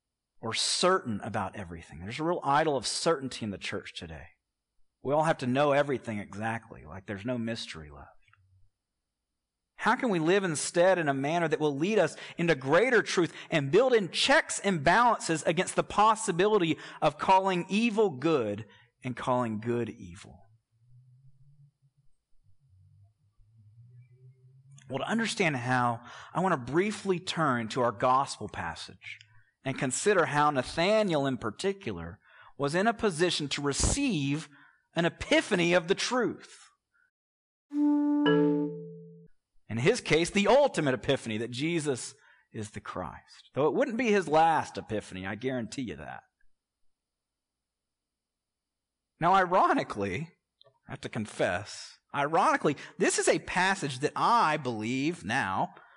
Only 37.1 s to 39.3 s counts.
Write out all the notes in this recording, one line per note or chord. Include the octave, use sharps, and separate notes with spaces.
D4
E3 A4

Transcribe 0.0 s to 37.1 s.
or certain about everything? There's a real idol of certainty in the church today. We all have to know everything exactly, like there's no mystery left. How can we live instead in a manner that will lead us into greater truth and build in checks and balances against the possibility of calling evil good and calling good evil? Well, to understand how, I want to briefly turn to our gospel passage and consider how Nathanael in particular was in a position to receive an epiphany of the truth.